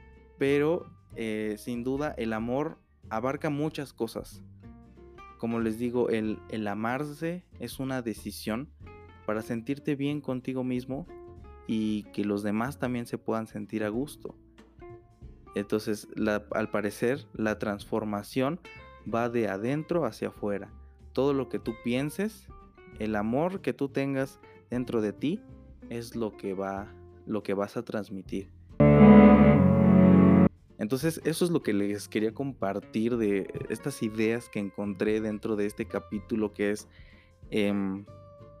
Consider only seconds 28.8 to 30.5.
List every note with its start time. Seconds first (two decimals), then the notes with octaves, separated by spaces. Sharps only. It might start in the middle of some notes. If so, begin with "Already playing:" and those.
Already playing: D2 D3
28.97 G#3 B3
29.64 F#2 C#3 E3 F#3 A3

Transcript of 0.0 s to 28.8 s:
pero eh, sin duda el amor abarca muchas cosas. Como les digo, el, el amarse es una decisión para sentirte bien contigo mismo y que los demás también se puedan sentir a gusto. Entonces, al parecer, la transformación va de adentro hacia afuera. Todo lo que tú pienses, el amor que tú tengas dentro de ti, es lo que va, lo que vas a transmitir.